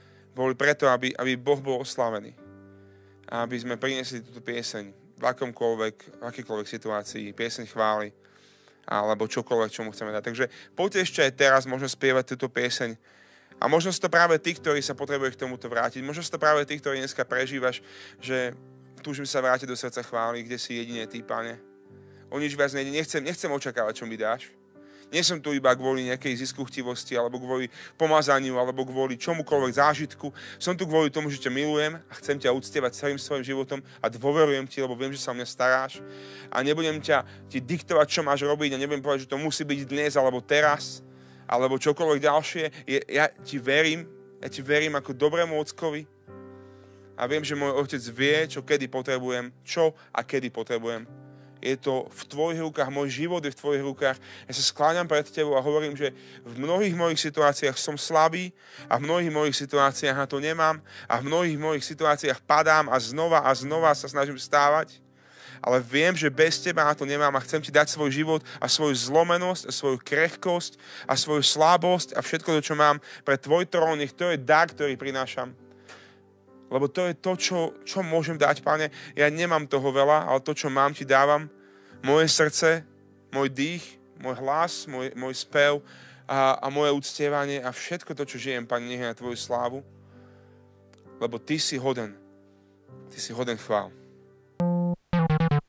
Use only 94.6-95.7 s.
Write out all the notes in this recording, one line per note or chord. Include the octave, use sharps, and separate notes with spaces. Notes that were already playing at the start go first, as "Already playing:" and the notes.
Already playing: F3
F3
E3
D#3
E3
D3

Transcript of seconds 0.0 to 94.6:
boli preto, aby, aby Boh bol oslávený. A aby sme priniesli túto pieseň v akomkoľvek, v akýkoľvek situácii, pieseň chvály, alebo čokoľvek, čo mu chceme dať. Takže poďte ešte aj teraz možno spievať túto pieseň. A možno si to práve tí, ktorí sa potrebujú k tomuto vrátiť. Možno si to práve tí, ktorí dneska prežívaš, že túžim sa vrátiť do srdca chvály, kde si jedine ty, pane. O nič viac nejde. Nechcem, nechcem očakávať, čo mi dáš. Nie som tu iba kvôli nejakej ziskuchtivosti, alebo kvôli pomazaniu, alebo kvôli čomukoľvek zážitku. Som tu kvôli tomu, že ťa milujem a chcem ťa uctievať celým svojim životom a dôverujem ti, lebo viem, že sa o mňa staráš. A nebudem ťa ti diktovať, čo máš robiť a nebudem povedať, že to musí byť dnes alebo teraz, alebo čokoľvek ďalšie. Je, ja ti verím, ja ti verím ako dobrému ockovi a viem, že môj otec vie, čo kedy potrebujem, čo a kedy potrebujem je to v tvojich rukách, môj život je v tvojich rukách. Ja sa skláňam pred tebou a hovorím, že v mnohých mojich situáciách som slabý a v mnohých mojich situáciách na to nemám a v mnohých mojich situáciách padám a znova a znova sa snažím stávať. Ale viem, že bez teba na to nemám a chcem ti dať svoj život a svoju zlomenosť a svoju krehkosť a svoju slabosť a všetko to, čo mám pre tvoj trón. Nech to je dar, ktorý prinášam. Lebo to je to, čo, čo môžem dať, páne. Ja nemám toho veľa, ale to, čo mám, ti dávam. Moje srdce, môj dých, môj hlas, môj, môj spev a, a moje uctievanie a všetko to, čo žijem, Pane, nech je na Tvoju slávu, lebo Ty si hoden. Ty si hoden chvál.